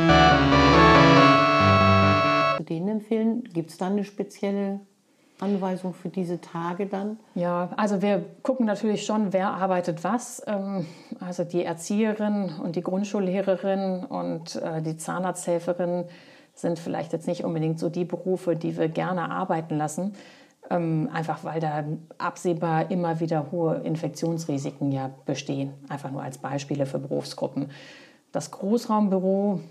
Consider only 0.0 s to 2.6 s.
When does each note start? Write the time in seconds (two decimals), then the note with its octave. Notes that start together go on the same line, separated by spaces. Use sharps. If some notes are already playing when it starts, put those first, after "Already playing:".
Already playing: E3
0.09 D2 D5 F#5
0.30 C#3
0.52 D2 B4 D5
0.73 E3 A4 C#5
0.95 C#3 B4 D5
1.16 D3 C#5 E5
1.38 D3
1.60 G2
1.81 G2
2.02 D3
2.24 D3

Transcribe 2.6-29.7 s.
du denen empfehlen? Gibt es da eine spezielle Anweisung für diese Tage dann? Ja, also wir gucken natürlich schon, wer arbeitet was. Ähm, also die Erzieherin und die Grundschullehrerin und äh, die Zahnarzthelferin sind vielleicht jetzt nicht unbedingt so die Berufe, die wir gerne arbeiten lassen. Ähm, einfach weil da absehbar immer wieder hohe Infektionsrisiken ja bestehen. Einfach nur als Beispiele für Berufsgruppen. Das Großraumbüro,